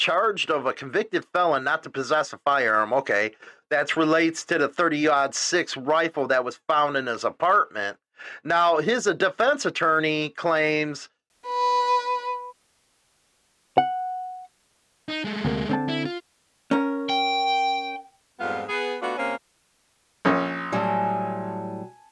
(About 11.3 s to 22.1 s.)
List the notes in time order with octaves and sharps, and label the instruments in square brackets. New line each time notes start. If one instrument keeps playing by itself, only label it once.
[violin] B4
[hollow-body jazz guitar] F#5
[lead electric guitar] D#4
G#3 A3
[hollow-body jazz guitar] D2 C3 A#3
D3 C4 A5
[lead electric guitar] E4
F4
[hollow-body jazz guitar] C#4 A#4
[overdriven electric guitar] G5
[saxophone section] F2 G#2 G3 B3 F4 F5
B3 G#4 B4
A3 B3 D4 F4 F#4
C3 A#3 C4 C#4
[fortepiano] A#1 C#4
[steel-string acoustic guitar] A2 F#3 G3 [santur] G#5 A5